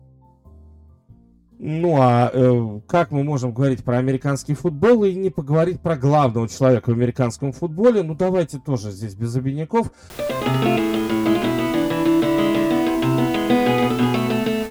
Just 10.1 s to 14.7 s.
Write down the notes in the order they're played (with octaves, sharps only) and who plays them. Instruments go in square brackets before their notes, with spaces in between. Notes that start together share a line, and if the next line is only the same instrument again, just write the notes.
[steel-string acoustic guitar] D5
C3 C5
G#4
C3
G#4
A3 F4
A2 G#4
A2
A2
G#3 E4
F4
B2 E4
B3
E3 D4
E3
E3
D3 E4
G#3
D3
B3
C3
C3
B3
G#3
B3
B2 G#4
B2 G#4
A4
B2 G#4
A3 A4
A3
A3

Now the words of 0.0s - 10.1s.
Ну а э, как мы можем говорить про американский футбол и не поговорить про главного человека в американском футболе? Ну давайте тоже здесь без обиняков